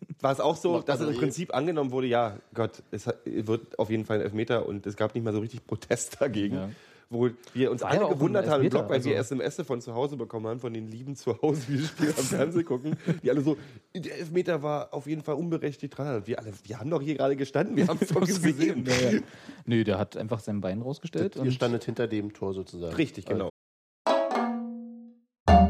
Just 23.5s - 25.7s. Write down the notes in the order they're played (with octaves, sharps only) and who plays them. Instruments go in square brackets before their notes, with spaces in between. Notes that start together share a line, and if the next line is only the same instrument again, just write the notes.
[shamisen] C#4 D#4 E4
A#3 B3
[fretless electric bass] D#2 F#3 G3 [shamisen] D5 F5 F#5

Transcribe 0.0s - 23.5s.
war es auch so, dass es im eh. Prinzip angenommen wurde, ja, Gott, es wird auf jeden Fall ein Elfmeter und es gab nicht mal so richtig Protest dagegen. Ja. Wo wir uns alle gewundert haben im Blog, weil wir also- SMS von zu Hause bekommen haben, von den lieben zu Hause, die das Spiel am Fernsehen gucken, die alle so, der Elfmeter war auf jeden Fall unberechtigt dran. Wir alle, wir haben doch hier gerade gestanden, wir haben es doch gesehen. Ja, ja. Nö, der hat einfach sein Bein rausgestellt. Ihr und standet hinter dem Tor sozusagen. Richtig, genau.